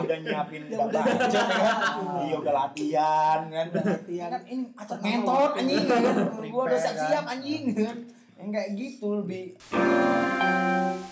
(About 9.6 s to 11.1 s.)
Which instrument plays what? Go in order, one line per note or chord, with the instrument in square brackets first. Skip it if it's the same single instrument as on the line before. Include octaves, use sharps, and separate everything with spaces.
[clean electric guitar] C#2 F#2 A#2 [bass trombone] G3 [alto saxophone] C4 [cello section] F4
[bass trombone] F#3 [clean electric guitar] G5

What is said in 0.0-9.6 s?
udah nyiapin budget ya kan iya udah latihan kan latihan. kan ini Pertama mentor anjing kan gua udah siap kan. anjing kan kayak gitu lebih